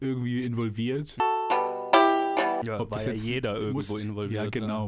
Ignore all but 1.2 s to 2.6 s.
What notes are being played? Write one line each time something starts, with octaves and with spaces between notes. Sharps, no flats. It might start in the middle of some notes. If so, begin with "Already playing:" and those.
Already playing: F#4 A4
B2 G3 B3
E4 G4
E3 G3 B3